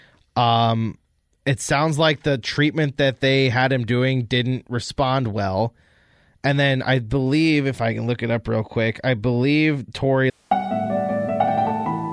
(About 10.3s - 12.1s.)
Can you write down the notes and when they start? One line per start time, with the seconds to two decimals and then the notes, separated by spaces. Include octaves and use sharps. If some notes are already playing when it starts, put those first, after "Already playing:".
10.51 G3 F#5
10.71 A2 E5
10.90 G3 D5
11.09 A2 D5
11.28 A2 E5
11.40 F#5
11.47 A2 G5
11.57 G5
11.66 A3 A5
11.85 E3 B5